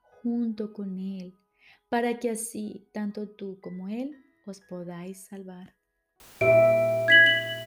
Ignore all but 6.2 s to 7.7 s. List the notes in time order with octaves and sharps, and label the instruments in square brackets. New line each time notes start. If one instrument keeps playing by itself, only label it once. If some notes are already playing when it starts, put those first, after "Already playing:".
[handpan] A#2 G4 E5 [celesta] D7
[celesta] G#6 B6 F#7
F#7